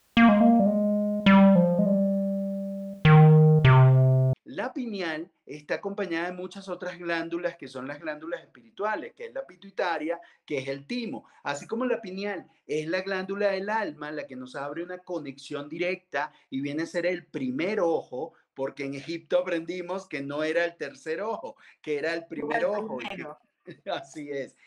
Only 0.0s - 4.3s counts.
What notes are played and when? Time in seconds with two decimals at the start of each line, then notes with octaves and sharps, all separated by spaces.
0.17 A#3
0.29 G#3
0.41 A#3
0.60 G3
0.66 G#3
1.26 G3
1.55 F3
1.79 G#3
1.86 G3
3.05 D#3
3.65 C3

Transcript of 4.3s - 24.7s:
la pineal está acompañada de muchas otras glándulas que son las glándulas espirituales, que es la pituitaria, que es el timo. Así como la pineal es la glándula del alma, la que nos abre una conexión directa y viene a ser el primer ojo, porque en Egipto aprendimos que no era el tercer ojo, que era el primer ojo. Así es.